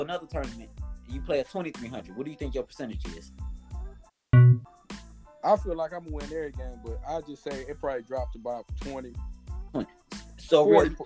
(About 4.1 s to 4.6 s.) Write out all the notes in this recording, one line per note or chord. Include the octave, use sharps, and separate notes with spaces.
B2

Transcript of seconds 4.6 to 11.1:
I feel like I'm gonna win every game, but I just say it probably dropped about 20, So 40, real,